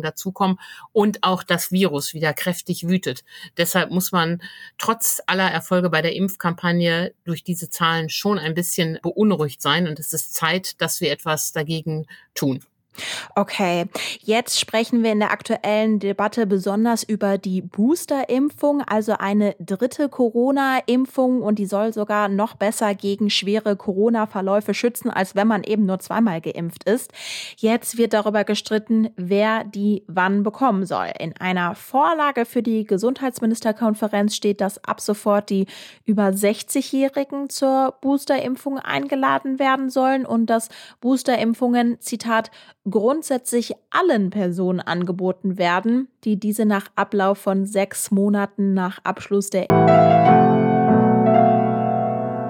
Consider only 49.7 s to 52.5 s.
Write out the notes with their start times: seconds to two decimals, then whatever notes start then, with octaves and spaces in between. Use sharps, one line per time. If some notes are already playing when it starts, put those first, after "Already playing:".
Already playing: A2 E3 G3 F#5
49.88 E5
49.94 F5
50.10 F5
50.25 C3 F3 A3 F#5
50.88 B2 F#3 A3
51.26 E5
51.34 F5